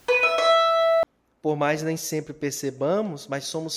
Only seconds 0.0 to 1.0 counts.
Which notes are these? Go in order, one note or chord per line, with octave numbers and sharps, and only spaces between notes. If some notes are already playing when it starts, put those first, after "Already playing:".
B4
E5
E5